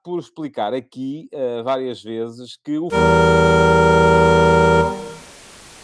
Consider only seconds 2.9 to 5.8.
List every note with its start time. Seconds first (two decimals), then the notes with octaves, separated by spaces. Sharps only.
2.91 E2 G3 A#4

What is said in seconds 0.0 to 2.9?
por explicar aqui uh, várias vezes que o